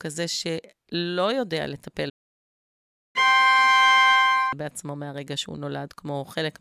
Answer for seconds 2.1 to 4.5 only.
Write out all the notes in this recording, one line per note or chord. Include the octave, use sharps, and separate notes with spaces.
G5 C6